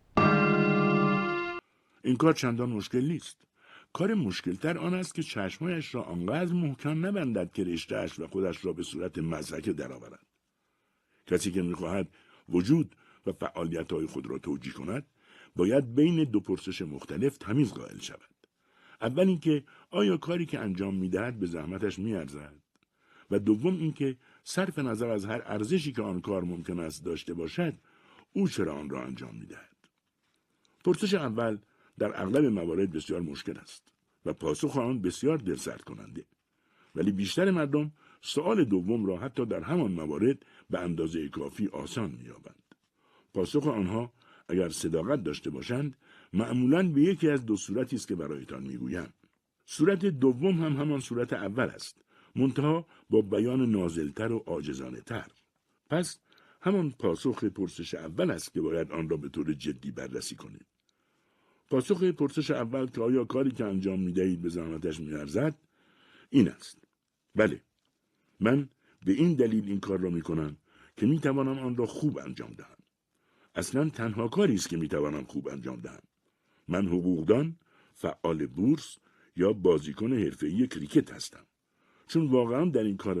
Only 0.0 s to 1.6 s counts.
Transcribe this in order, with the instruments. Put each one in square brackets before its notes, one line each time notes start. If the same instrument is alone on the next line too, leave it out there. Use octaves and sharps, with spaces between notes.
[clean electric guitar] D3 D#3 G3 [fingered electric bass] G#3 [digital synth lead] F4 [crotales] D6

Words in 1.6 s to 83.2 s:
این کار چندان مشکل نیست. کار مشکلتر آن است که چشمایش را آنقدر محکم نبندد که رشتهاش و خودش را به صورت مزرک درآورد. کسی که می‌خواهد وجود و فعالیت های خود را توجیه کند باید بین دو پرسش مختلف تمیز قائل شود. اول اینکه آیا کاری که انجام می‌دهد به زحمتش میارزد و دوم اینکه صرف نظر از هر ارزشی که آن کار ممکن است داشته باشد او چرا آن را انجام می‌دهد؟ پرسش اول در اغلب موارد بسیار مشکل است و پاسخ آن بسیار دلسرد کننده ولی بیشتر مردم سوال دوم را حتی در همان موارد به اندازه کافی آسان مییابند. پاسخ آنها اگر صداقت داشته باشند معمولا به یکی از دو صورتی است که برایتان می‌گویم. صورت دوم هم همان صورت اول است. منتها با بیان نازلتر و عاجزانه تر پس همان پاسخ پرسش اول است که باید آن را به طور جدی بررسی کنید پاسخ پرسش اول که آیا کاری که انجام می‌دهید به زحمتش میارزد این است. بله من به این دلیل این کار را می‌کنم که می‌توانم آن را خوب انجام دهم. اصلا تنها کاری است که می‌توانم خوب انجام دهم. من حقوقدان فعال بورس یا بازیکن حرفه‌ای کریکت هستم. چون واقعا در این کار